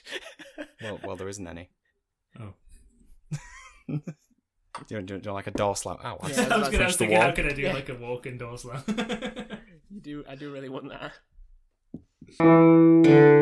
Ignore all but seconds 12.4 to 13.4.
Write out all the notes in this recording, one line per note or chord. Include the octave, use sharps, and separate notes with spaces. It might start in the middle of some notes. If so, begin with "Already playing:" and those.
Already playing: E3
D3